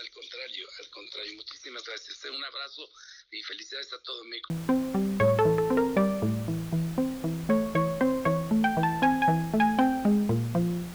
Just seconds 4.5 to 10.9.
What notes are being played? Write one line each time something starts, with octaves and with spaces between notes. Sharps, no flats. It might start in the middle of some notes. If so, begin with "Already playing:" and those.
Already playing: E3
C4
G3
A2 C#5
A4
E3
A4
C4
A#4
G3 D5
A2
E3
E3
C4
E3
A3 C#5
E3 C#5
C4 C5
E3 C#5
A3
G5
E3
A5
C4 G#5
G#5
E3
A3
G#5
C4 G5
G#3
A#2
F3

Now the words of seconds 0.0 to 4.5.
al contrario, al contrario, muchísimas gracias. Un abrazo y felicidades a todo México